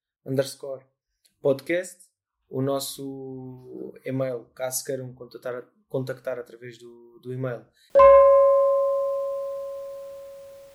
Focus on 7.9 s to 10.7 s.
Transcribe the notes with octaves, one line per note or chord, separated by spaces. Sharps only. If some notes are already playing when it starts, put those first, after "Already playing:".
C#5 C6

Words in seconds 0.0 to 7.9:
underscore podcast. O nosso e-mail, caso queiram contactar, contactar através do, do e-mail,